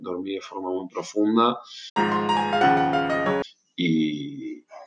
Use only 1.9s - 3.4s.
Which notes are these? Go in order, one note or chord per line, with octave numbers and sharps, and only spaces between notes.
G#1 G#2 F3 A#5
C6
A#5
G#5
F5
D#2 C#3 F3 F#5
F#5
F5
D#5
C#3 F#3 C#5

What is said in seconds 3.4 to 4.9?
y,